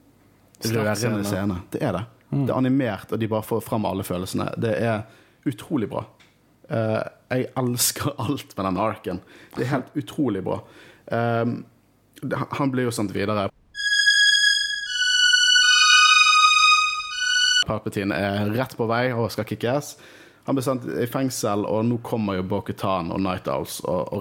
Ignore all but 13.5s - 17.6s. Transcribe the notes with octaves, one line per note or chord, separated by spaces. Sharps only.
G#6
F#6
D#6
F#6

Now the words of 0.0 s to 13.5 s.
rørende scene. Det er det. Det er animert, og de bare får fram alle følelsene. Det er utrolig bra. Eh, jeg elsker alt med den arken. Det er helt utrolig bra. Um, han blir jo sendt videre.